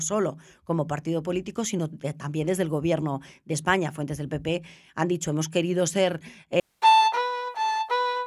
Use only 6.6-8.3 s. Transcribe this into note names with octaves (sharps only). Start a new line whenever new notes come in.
A5
B4
A5
B4